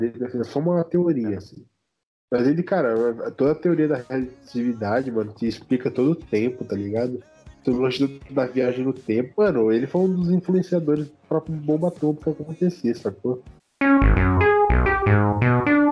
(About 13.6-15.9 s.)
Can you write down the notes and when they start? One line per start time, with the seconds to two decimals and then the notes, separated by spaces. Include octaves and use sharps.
13.81 C#4
14.02 G#1
14.16 F#2
14.41 G#4
14.69 B1
14.86 G4
15.06 G#2
15.41 B2
15.66 D4